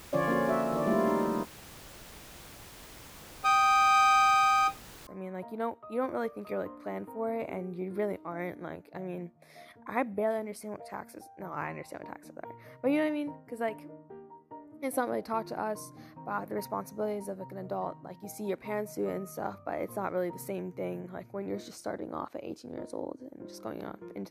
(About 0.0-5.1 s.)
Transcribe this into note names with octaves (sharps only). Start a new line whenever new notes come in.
D3 F3 C#4 F4 C#5 D5
A#3 C#4 F#4
F#4 E5
D#3 D5
G3 A3 A#3 E4 F4
D#4
G5 D#6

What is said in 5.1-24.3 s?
I mean, like you know, you don't really think you're like planned for it, and you really aren't. Like, I mean, I barely understand what taxes. No, I understand what taxes are, but you know what I mean? Because like it's not really taught to us about the responsibilities of like an adult. Like you see your parents do it and stuff, but it's not really the same thing. Like when you're just starting off at 18 years old and just going on into